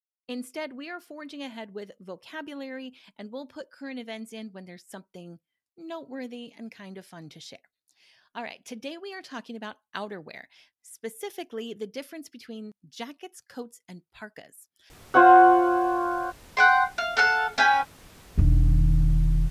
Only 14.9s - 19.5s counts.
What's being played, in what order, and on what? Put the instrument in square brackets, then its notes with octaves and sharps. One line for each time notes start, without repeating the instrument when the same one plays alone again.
[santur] F4 C5 C#5 F#5
[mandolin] F#5 G5 C6
F5
A4 F5 F#5 A5
C#4 B4 G5 G#5
[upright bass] E1 D#3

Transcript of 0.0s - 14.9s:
Instead, we are forging ahead with vocabulary, and we'll put current events in when there's something noteworthy, and kind of fun to share. All right, today we are talking about outerwear, specifically the difference between jackets, coats, and parkas.